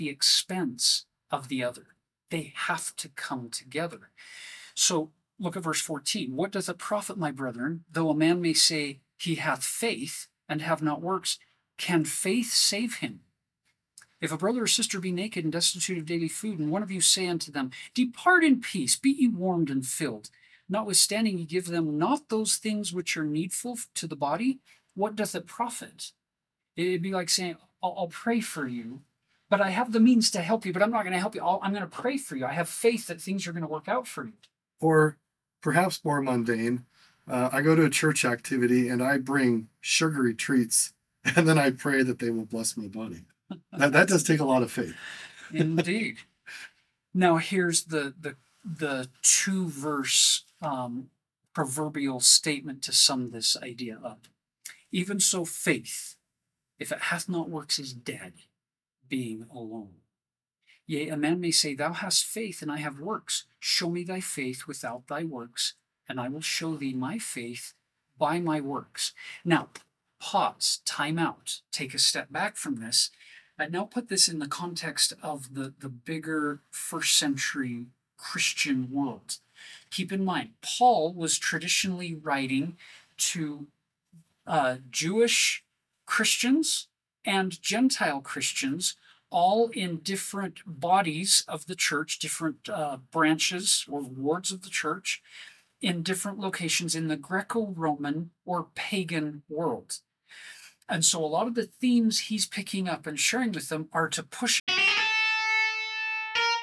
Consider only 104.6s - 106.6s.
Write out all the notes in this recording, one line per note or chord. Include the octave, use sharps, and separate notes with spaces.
F#4
G4
G#4
A4
A#4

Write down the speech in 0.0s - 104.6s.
the expense of the other. They have to come together. So Look at verse 14. What does it profit, my brethren, though a man may say he hath faith and have not works? Can faith save him? If a brother or sister be naked and destitute of daily food, and one of you say unto them, Depart in peace, be ye warmed and filled, notwithstanding ye give them not those things which are needful to the body, what doth it profit? It'd be like saying, I'll, I'll pray for you, but I have the means to help you, but I'm not going to help you. i am going to pray for you. I have faith that things are going to work out for you. Or perhaps more mundane. Uh, I go to a church activity and I bring sugary treats, and then I pray that they will bless my body. That, that does take a lot of faith. Indeed. Now here's the the the two verse um, proverbial statement to sum this idea up. Even so, faith, if it hath not works, is dead, being alone. Yea, a man may say, Thou hast faith, and I have works. Show me thy faith without thy works, and I will show thee my faith by my works. Now, pause, time out, take a step back from this, and now put this in the context of the, the bigger first century Christian world. Keep in mind, Paul was traditionally writing to uh, Jewish Christians and Gentile Christians all in different bodies of the church, different uh, branches or wards of the church, in different locations in the Greco Roman or pagan world. And so a lot of the themes he's picking up and sharing with them are to push